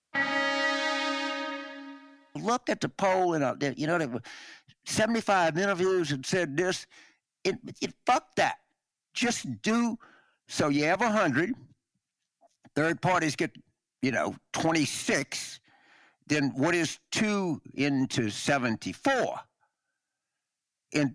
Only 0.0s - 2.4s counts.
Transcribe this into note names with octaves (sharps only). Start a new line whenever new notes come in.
C#4 D#4